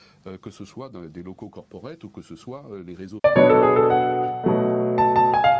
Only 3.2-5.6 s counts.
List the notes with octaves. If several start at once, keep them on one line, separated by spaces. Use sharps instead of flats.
D5
B2 F#3 B3 D4 C#5
A4
G#4
A4
F#5
B2 F#3 A3
A5
A5
G#5
F5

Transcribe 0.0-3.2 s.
euh, que ce soit dans des locaux corporate ou que ce soit euh, les réseaux